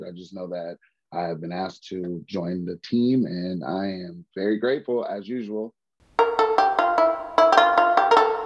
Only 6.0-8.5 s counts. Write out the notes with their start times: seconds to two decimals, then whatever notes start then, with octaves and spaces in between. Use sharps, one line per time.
6.19 A#4
6.39 A4
6.58 G4
6.79 F4
6.98 E4
7.38 E4
7.52 G4
7.57 F4
7.78 F4
7.97 G4
8.11 A#4
8.17 A4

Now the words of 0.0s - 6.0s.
I just know that I have been asked to join the team, and I am very grateful, as usual,